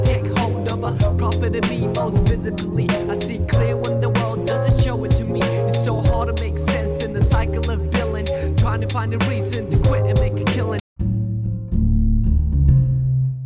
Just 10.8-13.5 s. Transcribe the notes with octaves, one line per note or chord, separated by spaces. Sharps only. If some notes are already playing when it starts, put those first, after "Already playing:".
A2 F#3
F3
D1 A2
D2 D#3
C#2
C3